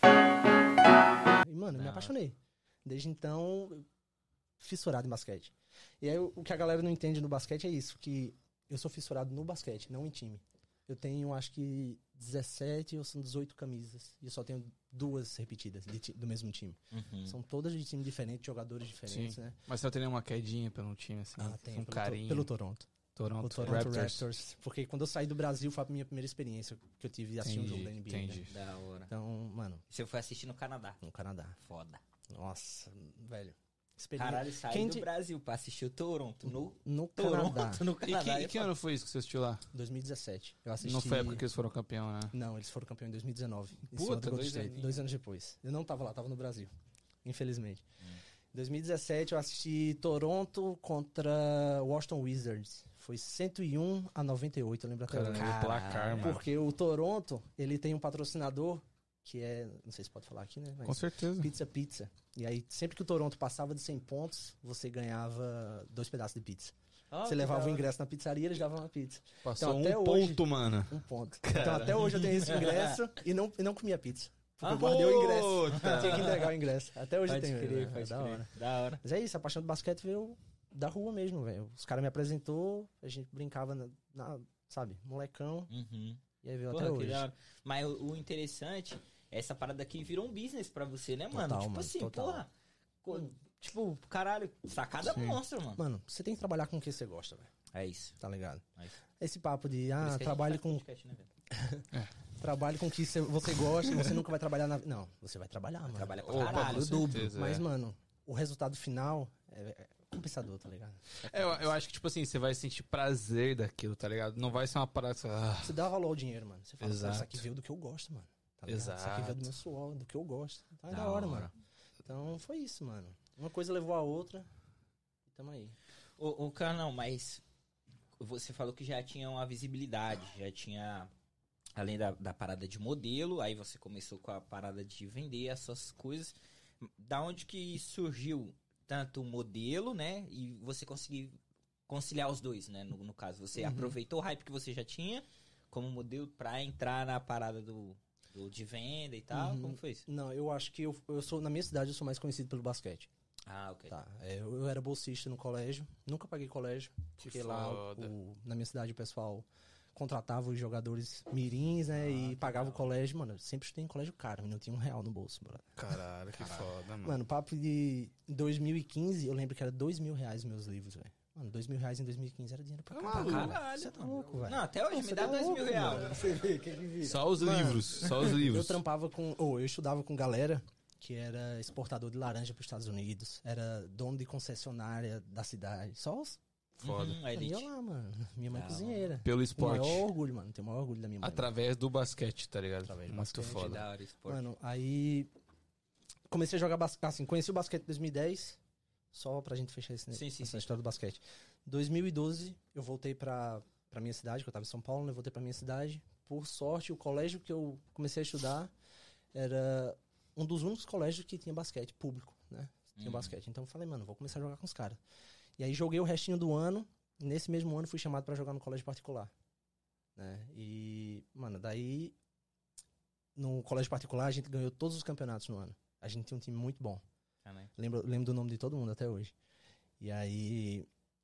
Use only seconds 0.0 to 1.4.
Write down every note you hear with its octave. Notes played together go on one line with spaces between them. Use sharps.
B2 G#3 C#4 C#5 F#5
B2 G#3 C#4
F#5
B2 F#3 B3 E5 G#5
B2 F#3 B3